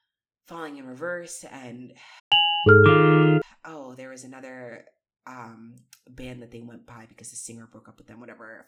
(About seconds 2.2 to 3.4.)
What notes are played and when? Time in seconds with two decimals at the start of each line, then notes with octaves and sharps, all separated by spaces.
2.32 G#5 F7 F#7
2.66 G#2 G#4 A4 F6
2.86 D#3 F4 D6